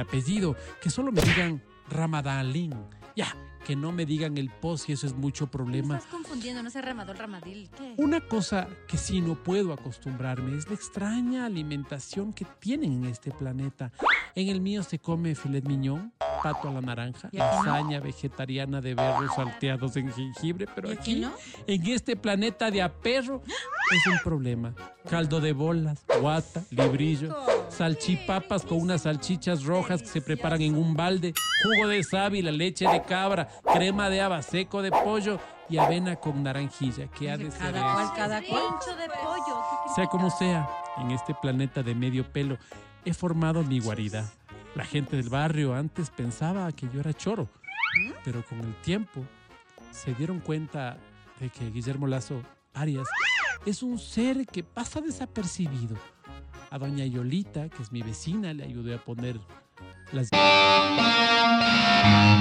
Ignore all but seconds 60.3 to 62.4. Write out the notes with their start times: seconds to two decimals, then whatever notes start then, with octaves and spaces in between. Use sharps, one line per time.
60.34 D4 G4
60.99 A#3 F5
61.61 G#3 F5
62.04 G#2